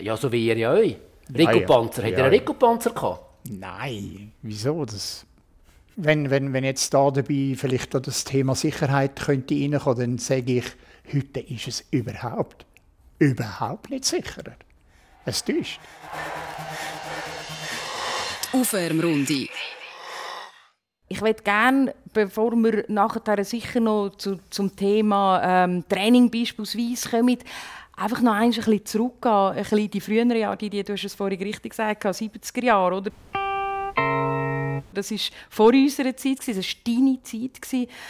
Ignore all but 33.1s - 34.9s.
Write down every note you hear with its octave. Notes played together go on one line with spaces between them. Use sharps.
G4
C#3 A#4 E5 C6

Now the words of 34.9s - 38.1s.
Das war vor unserer Zeit, das war deine Zeit.